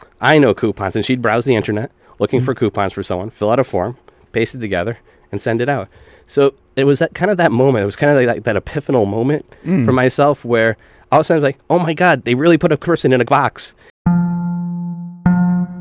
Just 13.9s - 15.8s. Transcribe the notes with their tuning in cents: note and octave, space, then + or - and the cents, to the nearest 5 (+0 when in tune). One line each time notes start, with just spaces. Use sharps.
F3 -5
F3 +30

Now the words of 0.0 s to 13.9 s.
"I know coupons," and she'd browse the internet looking for mm-hmm. coupons for someone, fill out a form, paste it together, and send it out. So it was that kind of that moment. It was kind of like that, that epiphanal moment mm. for myself where all of a sudden I was like, oh my God, they really put a person in a box